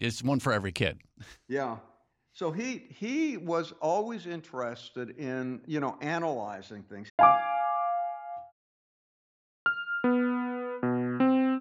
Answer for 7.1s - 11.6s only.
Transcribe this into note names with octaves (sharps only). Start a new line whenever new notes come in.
F5 G#5 D6
F6
B3
B2
C4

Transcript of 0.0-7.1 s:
It's one for every kid. Yeah. So he he was always interested in, you know, analyzing things.